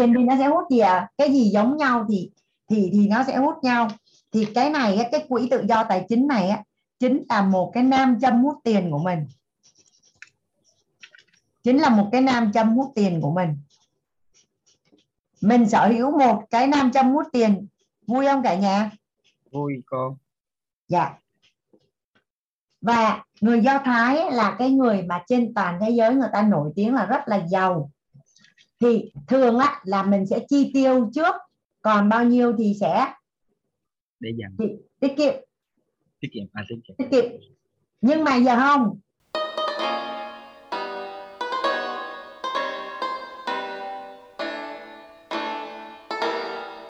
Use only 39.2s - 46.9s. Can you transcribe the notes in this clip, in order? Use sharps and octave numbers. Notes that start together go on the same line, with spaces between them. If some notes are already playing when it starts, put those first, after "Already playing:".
D#5
D#5
D5
F3 A#3 C#4 D#5
G3 B3 D#4
B4
C5
G3 B3 D#4 C#5
C5
D#3 G3 C4 C#5
C5
D#3 G3 C4 B4
E3 A3 D4
E3 A3 D4
A4
E3 G3 B3 A#4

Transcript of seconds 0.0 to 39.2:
Dạ. tiền thì nó sẽ hút gì à? Cái gì giống nhau thì thì thì nó sẽ hút nhau. Thì cái này cái quỹ tự do tài chính này á chính là một cái nam châm hút tiền của mình. Chính là một cái nam châm hút tiền của mình. Mình sở hữu một cái nam châm mút tiền. Vui không cả nhà? Vui cô. Dạ. Và người do thái là cái người mà trên toàn thế giới người ta nổi tiếng là rất là giàu thì thường á là mình sẽ chi tiêu trước còn bao nhiêu thì sẽ để dành thì, tiết kiệm. Tiết kiệm à tiết kiệm. Tiết kiệm. Nhưng mà giờ không